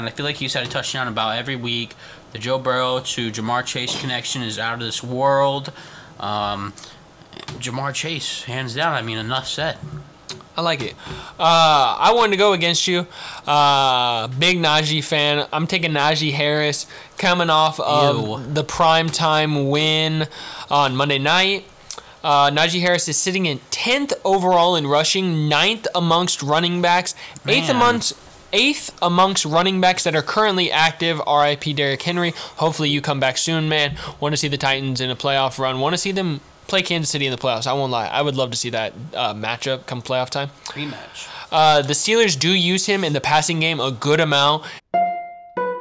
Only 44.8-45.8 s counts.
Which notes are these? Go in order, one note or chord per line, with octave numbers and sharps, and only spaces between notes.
F5
B4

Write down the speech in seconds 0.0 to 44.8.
I feel like he's had a touchdown about every week. The Joe Burrow to Ja'Marr Chase connection is out of this world. Um, Ja'Marr Chase, hands down. I mean, enough said. I like it. Uh, I wanted to go against you. Uh, big Najee fan. I'm taking Najee Harris coming off of Ew. the primetime win on Monday night. Uh, Najee Harris is sitting in 10th overall in rushing, ninth amongst running backs, eighth amongst eighth amongst running backs that are currently active. RIP Derrick Henry. Hopefully you come back soon, man. Want to see the Titans in a playoff run. Want to see them play Kansas City in the playoffs. I won't lie. I would love to see that uh, matchup come playoff time. Rematch. Uh, the Steelers do use him in the passing game a good amount.